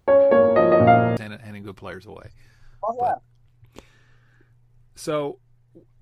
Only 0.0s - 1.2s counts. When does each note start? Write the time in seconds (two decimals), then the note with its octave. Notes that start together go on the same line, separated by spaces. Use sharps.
0.08 C#4 C#5
0.31 A#3 C#5
0.56 F3 D#5
0.72 D#5
0.80 A#2
0.87 F5